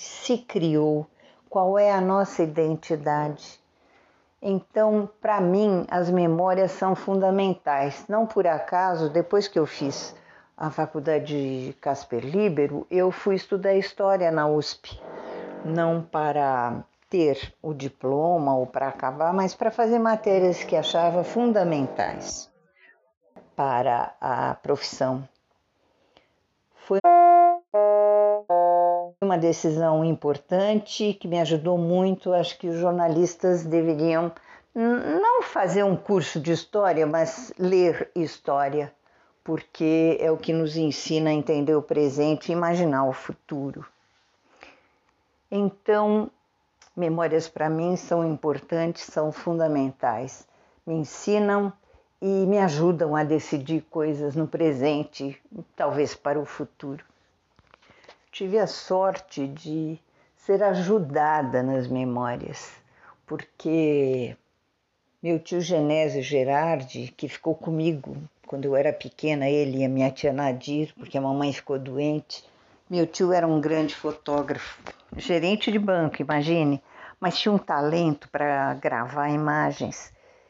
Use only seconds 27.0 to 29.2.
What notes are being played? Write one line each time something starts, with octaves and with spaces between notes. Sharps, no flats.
F4
G#3
F3